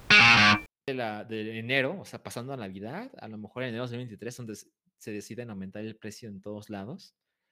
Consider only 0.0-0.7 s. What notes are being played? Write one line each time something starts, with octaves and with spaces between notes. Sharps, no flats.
G#3
A#2
G#2